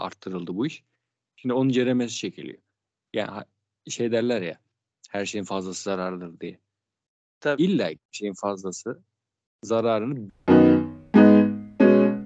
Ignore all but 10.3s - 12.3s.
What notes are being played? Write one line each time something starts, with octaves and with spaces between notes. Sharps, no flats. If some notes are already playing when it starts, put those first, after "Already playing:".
F#2 D#3 B3 D#4
G#2 G#3 B3 D#4
B2 G#3 C#4